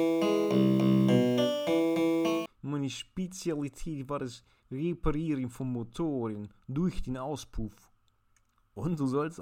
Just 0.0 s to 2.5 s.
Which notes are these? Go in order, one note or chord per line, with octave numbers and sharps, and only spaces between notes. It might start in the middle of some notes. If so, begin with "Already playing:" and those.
Already playing: E3
G#3
C2
C2
B2
D4
E3
E3
A3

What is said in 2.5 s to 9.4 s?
Meine Spezialität war das Reparieren von Motoren durch den Auspuff. Und du sollst